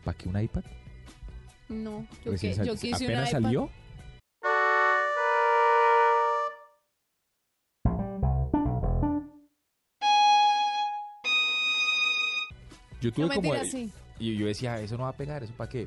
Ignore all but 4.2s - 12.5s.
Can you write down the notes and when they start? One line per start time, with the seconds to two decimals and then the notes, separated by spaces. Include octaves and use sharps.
4.45 F#4 A4 D5
5.17 A#4 B4
7.85 A#1
7.99 G3
8.22 C2
8.54 D4
8.65 B1
8.82 E1
9.03 D4
10.03 G#5
11.26 D#6